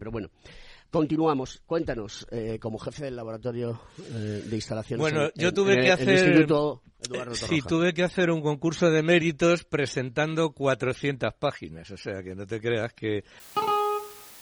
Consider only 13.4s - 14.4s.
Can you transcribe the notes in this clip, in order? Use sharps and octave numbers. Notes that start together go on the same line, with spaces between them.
G#4
A4
G#4